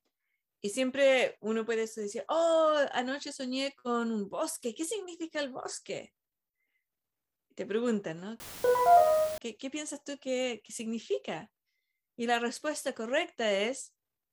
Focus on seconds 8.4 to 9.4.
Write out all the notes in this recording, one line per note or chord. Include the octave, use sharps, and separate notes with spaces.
B4
B5
F5
D#5